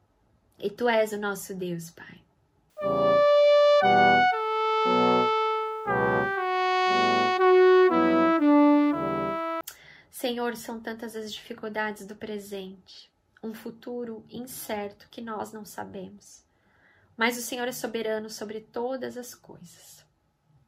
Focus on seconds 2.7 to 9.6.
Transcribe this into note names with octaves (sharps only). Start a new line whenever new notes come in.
E2 C#3 G3 D5
E2 B2 G3 B3 F#5
A4
B2 F#3 B3
C#2 B2 F#3 B3 G4
F#4
A2 G3 B3
F#4
G2 F#3 B3 E4
D4
E2 D3 G3 E4